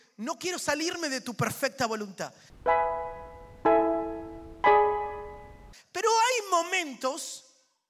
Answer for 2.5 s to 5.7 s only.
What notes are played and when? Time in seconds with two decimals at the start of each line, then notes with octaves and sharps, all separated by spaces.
2.66 B4 E5 G#5 B5
3.65 E4 A4 E5 G#5
4.64 G#4 D5 G#5 B5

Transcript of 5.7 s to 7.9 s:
Pero hay momentos